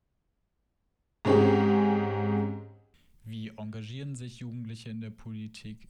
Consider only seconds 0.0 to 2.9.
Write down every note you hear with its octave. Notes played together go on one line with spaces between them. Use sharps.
G#2 G#3 C4 C#4 G4 G#4